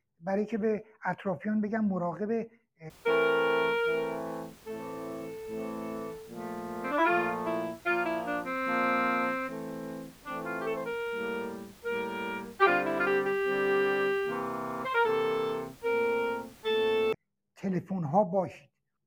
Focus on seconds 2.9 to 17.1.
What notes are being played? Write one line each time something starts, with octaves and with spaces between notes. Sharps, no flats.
E3 A3 C4 A#4
E3 A3 C4
A2 E3 A3 C4 A4
A2 E3 A3 C4
A#2 F3 A3
C4
D4
E4
A#2 F3 A3 F4
E4
A#2 F3 A#3 F4
E4
D4
C4
A#2 F3 A#3
E3 A3 C4
E3 A3 C4 D4
F4
G4
A4
C5
A#4
A2 G3 A#3
A2 G3 A#3 A#4
G4
D3 G3 C4 F4
E4
F4
G4
G4
D3 G3 C4
C3 E3 A#3
C5
A#4
C3 E3 A#3 A4
A#2 A3 C4 A#4
A#2 A3 C4 A4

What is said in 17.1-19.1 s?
تلفن ها باشید.